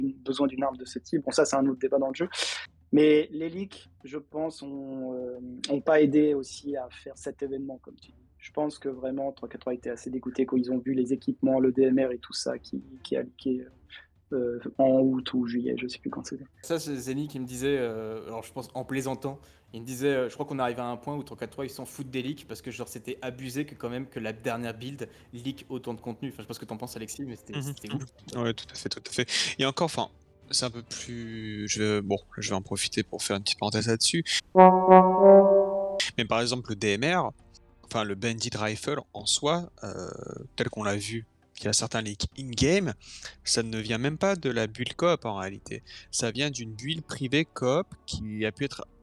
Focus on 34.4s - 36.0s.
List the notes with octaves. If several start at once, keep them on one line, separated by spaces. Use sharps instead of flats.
F#3
F#3
G3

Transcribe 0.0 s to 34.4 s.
besoin d'une arme de ce type. Bon, ça, c'est un autre débat dans le jeu. Mais les leaks, je pense, ont, euh, pas aidé aussi à faire cet événement, comme tu dis. Je pense que vraiment, 343 était assez dégoûté quand ils ont vu les équipements, le DMR et tout ça qui, a leaké euh, en août ou juillet, je sais plus quand c'était. Ça, c'est Zeni qui me disait, euh, alors je pense en plaisantant, il me disait, euh, je crois qu'on arrive à un point où 343 ils s'en foutent des leaks parce que genre c'était abusé que quand même que la dernière build leak autant de contenu. Enfin, je sais pas ce que t'en penses, Alexis, mais c'était c'était ouf. Ouais, tout à fait, tout à fait. Et encore, enfin, c'est un peu plus. Je vais... Bon, je vais en profiter pour faire une petite parenthèse là-dessus.